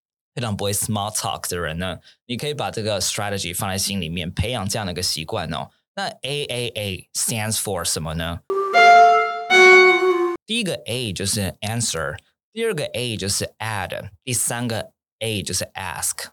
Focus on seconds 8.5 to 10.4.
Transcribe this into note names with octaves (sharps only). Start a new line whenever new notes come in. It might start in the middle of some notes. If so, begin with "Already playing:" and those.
Already playing: G4
A4 C#5 F5
F#4 F#5
F4
F#4
F4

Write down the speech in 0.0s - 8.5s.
非常不会 small talk 的人呢，你可以把这个 strategy 放在心里面，培养这样的一个习惯哦。那 A A A stands for 什么呢？